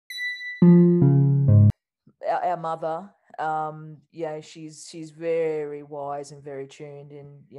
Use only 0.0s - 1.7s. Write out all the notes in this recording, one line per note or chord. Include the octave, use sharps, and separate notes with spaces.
B6
F3
C#3
G#2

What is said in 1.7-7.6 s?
our, our mother, um, you know, she's she's very wise and very tuned, and you